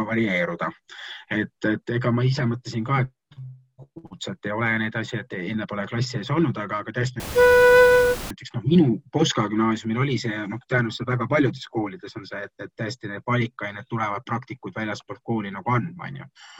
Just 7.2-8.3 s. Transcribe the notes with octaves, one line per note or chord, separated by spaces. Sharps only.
B4